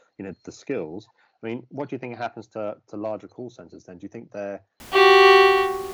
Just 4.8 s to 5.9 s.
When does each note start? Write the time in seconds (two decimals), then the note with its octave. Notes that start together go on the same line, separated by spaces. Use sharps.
4.93 F#4 G4